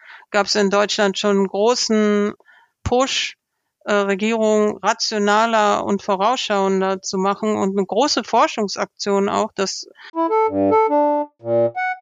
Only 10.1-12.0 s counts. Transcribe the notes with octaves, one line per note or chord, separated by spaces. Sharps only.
E4
A4
G2
A4
D4
A#2
F#5